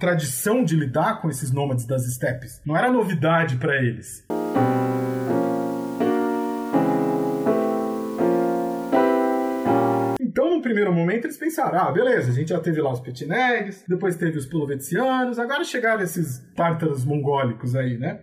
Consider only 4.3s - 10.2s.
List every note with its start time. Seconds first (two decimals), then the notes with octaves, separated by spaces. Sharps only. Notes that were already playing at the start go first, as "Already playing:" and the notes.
Already playing: F3 A#3 D#4 G#4
4.55 B2 G3 C4
5.27 F3 A#3 C#4
6.00 A#3 D4 F#4 A#4
6.73 C#3 E3 G#3 C4
7.45 A3 C4 E4 G4 B4
8.18 F3 A#3 C#4 F4
8.92 C4 E4 G4 B4
9.65 A#2 G3 A#3 C#4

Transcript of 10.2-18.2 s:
Então, no primeiro momento, eles pensaram: ah, beleza, a gente já teve lá os Petinegues, depois teve os Polovetianos, agora chegaram esses tártaros mongólicos aí, né?